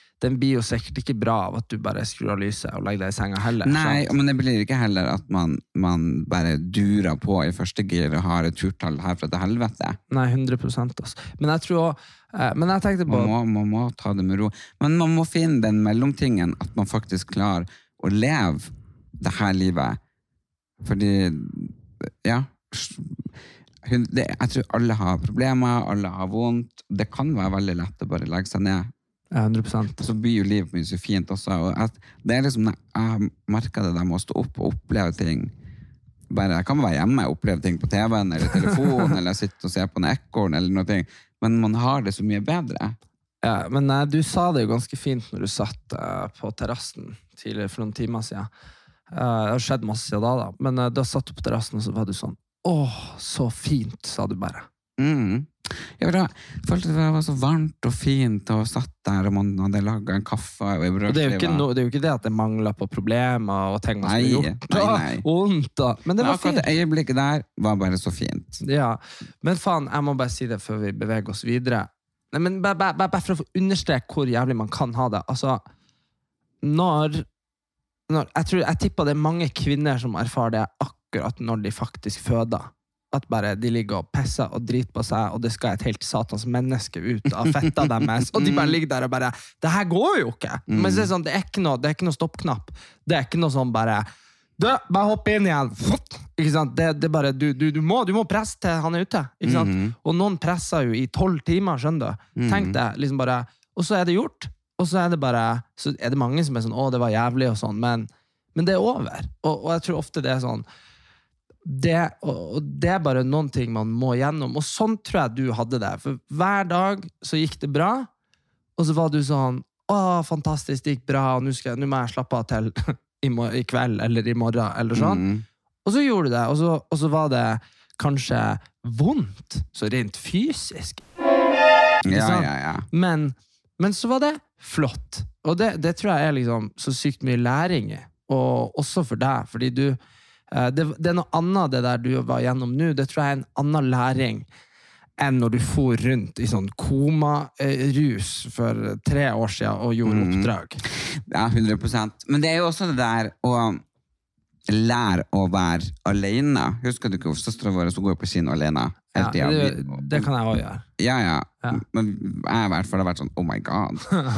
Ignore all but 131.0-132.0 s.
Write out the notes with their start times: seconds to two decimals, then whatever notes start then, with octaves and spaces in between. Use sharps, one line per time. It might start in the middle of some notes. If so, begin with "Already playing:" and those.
131.21 C4 C#4 E4 F4
131.52 D#5 F5 A5